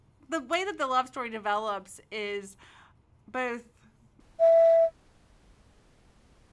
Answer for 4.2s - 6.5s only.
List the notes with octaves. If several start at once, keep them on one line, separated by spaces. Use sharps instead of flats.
E5